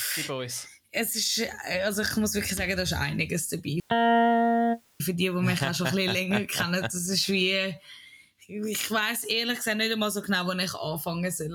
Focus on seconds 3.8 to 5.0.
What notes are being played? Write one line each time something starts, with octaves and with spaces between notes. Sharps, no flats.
A#3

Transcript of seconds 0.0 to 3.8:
gib uns. Es ist, äh, also ich muss wirklich sagen, da ist einiges dabei.